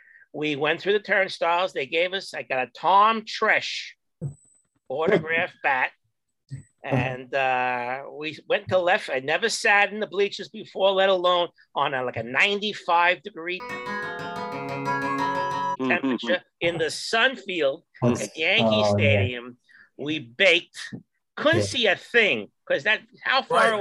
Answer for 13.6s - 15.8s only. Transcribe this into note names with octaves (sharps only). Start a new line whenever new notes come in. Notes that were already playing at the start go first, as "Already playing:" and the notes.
Already playing: B3
F#4
G#3 B5
F3
F3
B3
C#3
C#3
C#4 B5
C#3 B5
C#6
F#3 B5
F#3
F#3